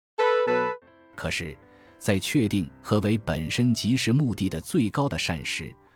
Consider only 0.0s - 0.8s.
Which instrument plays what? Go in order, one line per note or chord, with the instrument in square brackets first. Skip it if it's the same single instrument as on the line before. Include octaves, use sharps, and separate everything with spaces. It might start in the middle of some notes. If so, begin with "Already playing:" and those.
[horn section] A4 B4
B2 F#3 A4 B4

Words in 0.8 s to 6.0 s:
可是，在确定何为本身即是目的的最高的善时，